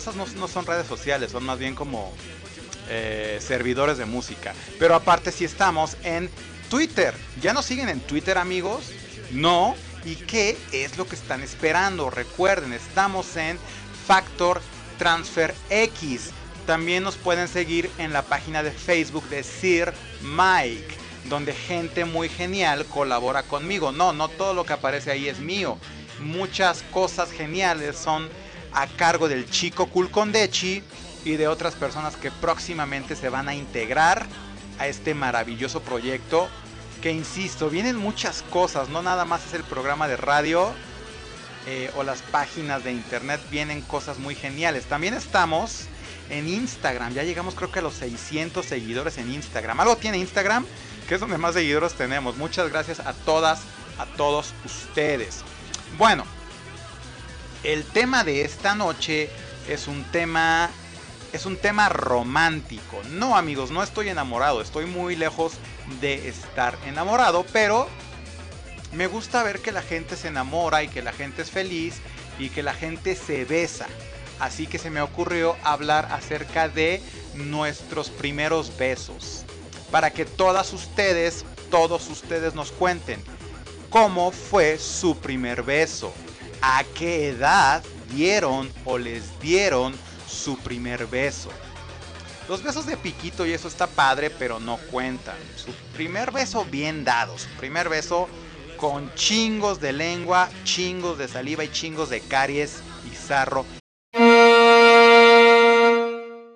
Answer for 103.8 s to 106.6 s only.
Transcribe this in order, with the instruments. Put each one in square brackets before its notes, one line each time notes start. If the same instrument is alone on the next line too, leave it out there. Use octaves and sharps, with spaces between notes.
[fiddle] A#3 F5